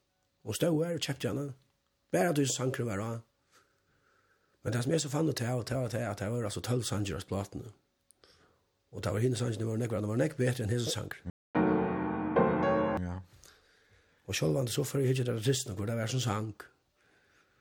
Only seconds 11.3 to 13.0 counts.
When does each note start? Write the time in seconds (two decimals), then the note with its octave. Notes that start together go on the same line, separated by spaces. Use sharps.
11.55 F1 D#2 D#3 F#3 A3 A#4
12.36 F1 D#2 D#3 F#3 A3 C5
12.63 C#5